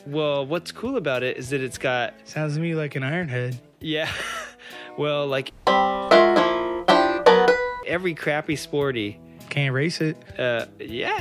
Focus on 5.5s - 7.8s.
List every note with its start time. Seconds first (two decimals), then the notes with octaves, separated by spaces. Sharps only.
5.67 G3 C4 B5
6.11 G#3 F4 F#4 A#4 E5
6.36 F3 A#3 E4
6.88 F3 D4 E4 G4 G5
7.26 F#3 B3 A#4 B4 A5
7.48 B4